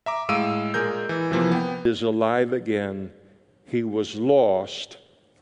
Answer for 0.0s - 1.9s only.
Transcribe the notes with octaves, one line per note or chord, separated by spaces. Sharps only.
E5 A#5 D6
A2 G#3 F5 E6 D7 D#7
A#2 G#3 G#4 A#4 G6
E3
C3 E3 F3 A#3 B3
B3 G5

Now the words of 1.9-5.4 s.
is alive again. He was lost